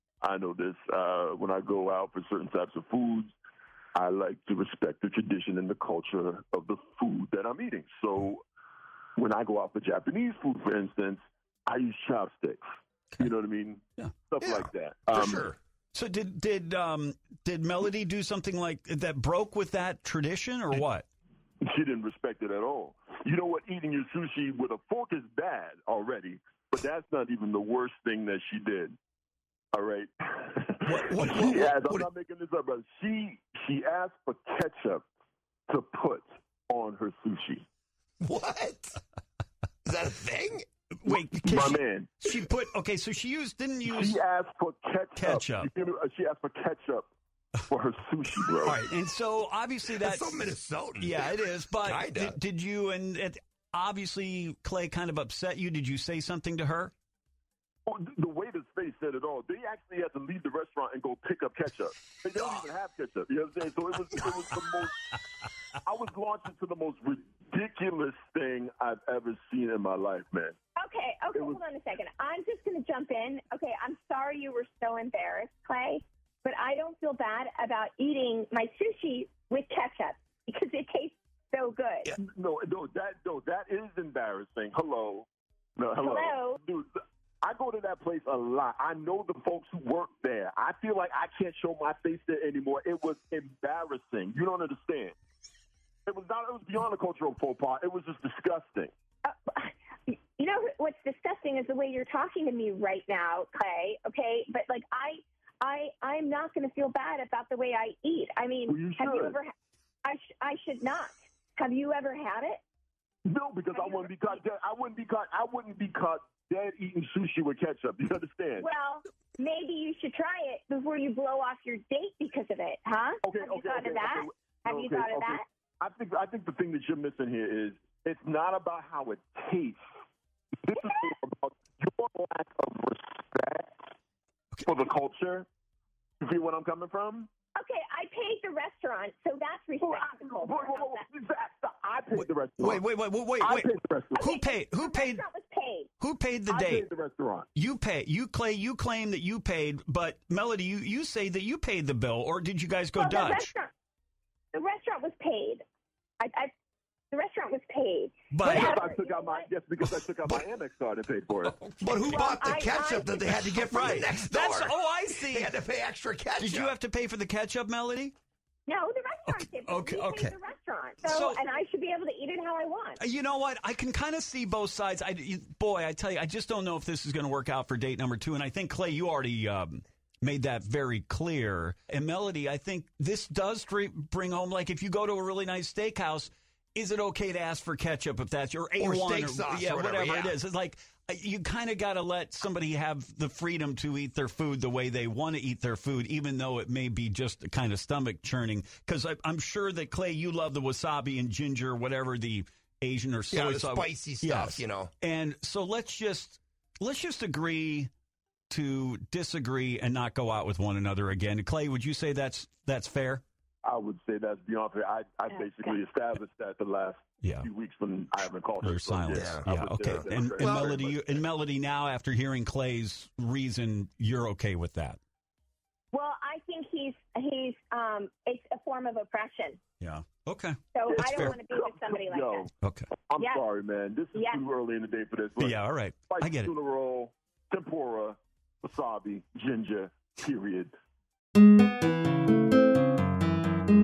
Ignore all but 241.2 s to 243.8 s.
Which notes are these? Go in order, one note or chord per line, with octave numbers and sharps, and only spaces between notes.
G#3
B3
E3
C#3
A3
C4
C#3
F#2
E3
F#2
G#3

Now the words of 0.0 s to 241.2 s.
I know this. Uh, when I go out for certain types of foods, I like to respect the tradition and the culture of the food that I'm eating. So when I go out for Japanese food, for instance, I use chopsticks. You know what I mean? Yeah. Stuff Yeah, like that. For Um, sure. So did did um did Melody do something like that broke with that tradition or what? She didn't respect it at all. You know what? Eating your sushi with a fork is bad already, but that's not even the worst thing that she did. All right. What- what- she what- asked, what- I'm not making this up, brother. She she asked for ketchup to put on her sushi. What? Is that a thing? Wait, My she, man. she put okay, so she used didn't use She asked for ketchup. Ketchup. You feel me? She asked for ketchup for her sushi, bro. All right, and so obviously that's, That's so Minnesotan. Yeah, it is. But did, did you and it, obviously Clay kind of upset you? Did you say something to her? Oh, th- The waiter's face said it all. They actually had to leave the restaurant and go pick up ketchup. They don't even have ketchup. You know what I'm saying? So it was, it was the most. I was launched into the most ridiculous thing I've ever seen in my life, man. Okay, okay, was- hold on a second. I'm just going to jump in. Okay, I'm sorry you were so embarrassed, Clay, but I don't feel bad about eating my sushi with ketchup because it tastes so good. No, no, that no, that is embarrassing. Hello, no, hello, Hello? dude. Go to that place a lot. I know the folks who work there. I feel like I can't show my face there anymore. It was embarrassing. You don't understand. It was not. It was beyond a cultural faux pas. It was just disgusting. Uh, you know what's disgusting is the way you're talking to me right now, Clay. Okay, but like I, I, I'm not going to feel bad about the way I eat. I mean, Well, you have you ever? I, sh- I should not. Have you ever had it? No, because I wouldn't be caught. I wouldn't be caught. I wouldn't be caught dead eating sushi with ketchup. You understand? Well, maybe you should try it before you blow off your date because of it, huh? Okay, Have okay, you thought okay, of that? okay. Have you thought of okay. that? I think I think the thing that you're missing here is it's not about how it tastes. This is about your lack of respect for the culture. You feel what I'm coming from? Okay, I paid the restaurant, so that's respectable. Whoa, whoa, whoa, whoa. That- I paid the restaurant. Wait, wait, wait, wait, wait. I paid the restaurant. Who paid? Who The paid? restaurant was paid. Who paid the I date? paid the restaurant. You pay. You Clay. You claim that you paid, but Melody, you you say that you paid the bill, or did you guys go Well, the Dutch? restaurant, the restaurant was paid. I, I, the restaurant was paid. But- Whatever, I took out my what? yes because I took out my Amex card and paid for it. But who bought the I- ketchup I- that they had to get from Right. the next door? That's oh, I see. They had to pay extra ketchup. Did you have to pay for the ketchup, Melody? No, the restaurant did. okay, We okay. the restaurant, so, So- and I should be able to eat it how I want. You know what? I can kind of see both sides. I, you- boy, I tell you, I just don't know if this is going to work out for date number two. And I think Clay, you already um, made that very clear. And Melody, I think this does dr- bring home like if you go to a really nice steakhouse. Is it okay to ask for ketchup if that's your A1 Or steak sauce yeah, or whatever, whatever yeah. is? It's like uh, you kind of got to let somebody have the freedom to eat their food the way they want to eat their food, even though it may be just kind of stomach churning. Because I'm sure that Clay, you love the wasabi and ginger, whatever the Asian or soy Yeah, the spicy stuff, you know. And so let's just let's just agree to disagree and not go out with one another again. Clay, would you say that's that's fair? I would say that's beyond fair. I, I basically established that the last Yeah. few weeks when I haven't called her. Or So, silence. yeah, Yeah, I would say okay. that And, and Very Melody, you, and Melody, now after hearing Clay's reason, you're okay with that. Well, I think he's he's um, it's a form of oppression. Yeah. Okay. So That's I don't fair. want to be with somebody like Yo, that. Okay. I'm Yes. sorry, man. This is Yes. too early in the day for this. Look, Yeah. All right. I get it. tuna roll, tempura, wasabi, ginger, period.